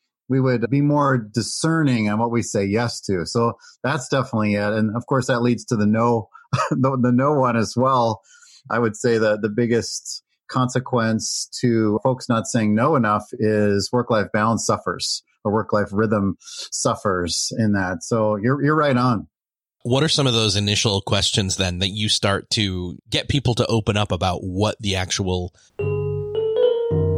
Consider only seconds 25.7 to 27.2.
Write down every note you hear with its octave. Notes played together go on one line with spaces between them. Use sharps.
A1 G2 D3 G#4
A4
B4
A#4
G1 F#2 D#3